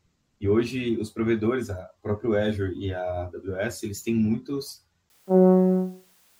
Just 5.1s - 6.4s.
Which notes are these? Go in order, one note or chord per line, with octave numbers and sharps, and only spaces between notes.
F#3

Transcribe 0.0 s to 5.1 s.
E hoje os provedores, a próprio Azure e a AWS, eles têm muitos